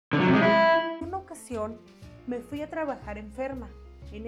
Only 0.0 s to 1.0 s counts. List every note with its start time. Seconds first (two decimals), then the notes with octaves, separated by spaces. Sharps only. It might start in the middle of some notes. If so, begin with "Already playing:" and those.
0.13 D3
0.20 F#3
0.27 C3
0.34 G#3
0.41 E4